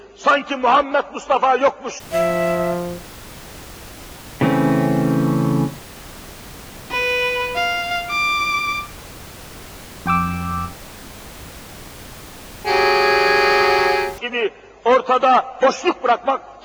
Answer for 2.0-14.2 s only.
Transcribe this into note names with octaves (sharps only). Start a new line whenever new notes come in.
F3 E5
C#3 E3 A3 C4 C#4
B4
F5
D6
F2 G5 D6 E6
F#3 G4 G#4